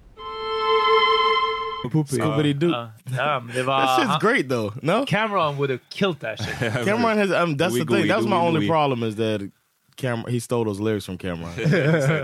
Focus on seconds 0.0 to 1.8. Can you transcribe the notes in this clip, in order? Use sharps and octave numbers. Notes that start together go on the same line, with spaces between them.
A4 C6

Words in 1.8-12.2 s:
Oopie Poopy. Scooby-Doo. Ja, ja, men det var... That shit's great though. No, Cameron would have killed that shit. Cameron has. Um, that's the thing. That's my only problem is that Cameron he stole those lyrics from Cameron.